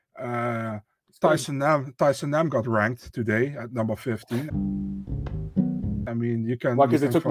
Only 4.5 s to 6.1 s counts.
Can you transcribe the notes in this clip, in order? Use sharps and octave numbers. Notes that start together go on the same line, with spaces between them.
G1 C#2 G2
D1 G#1 C#2
G#1 D#2
D#3 F#3 A#3 B3
F#1 C2 F2 G#2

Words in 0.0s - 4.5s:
uh, Tyson Nam Tyson Nam got ranked today at number fifteen.